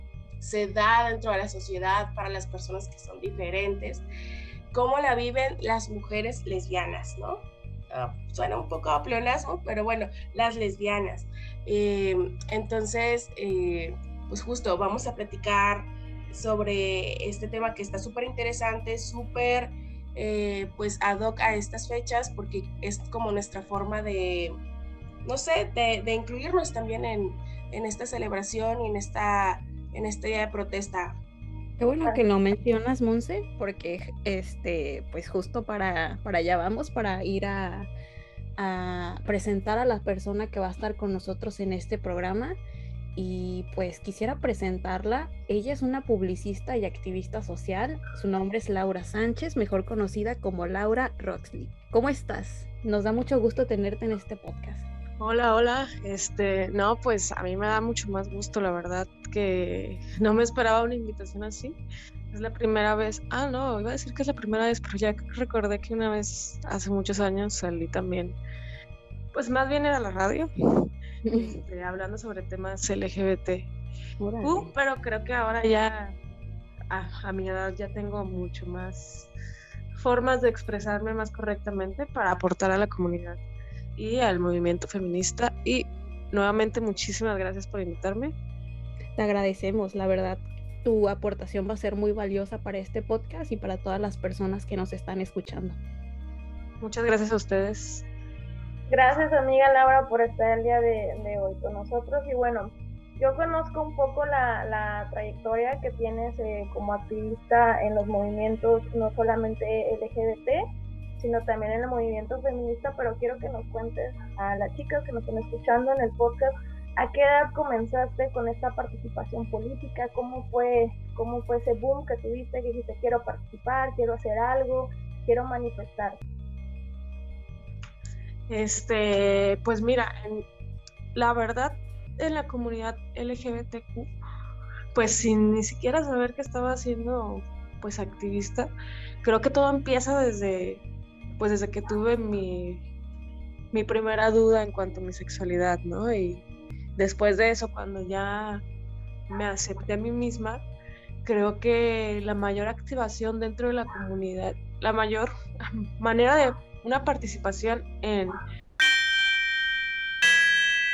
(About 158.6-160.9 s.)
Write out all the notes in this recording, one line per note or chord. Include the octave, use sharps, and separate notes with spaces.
G6 A#6 D7 G7
G#6 B6 E7 G7